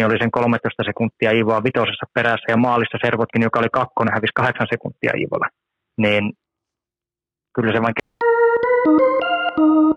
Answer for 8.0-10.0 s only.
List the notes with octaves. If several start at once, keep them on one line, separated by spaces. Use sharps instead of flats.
A#4
B4
D#4
C5
F5
D#4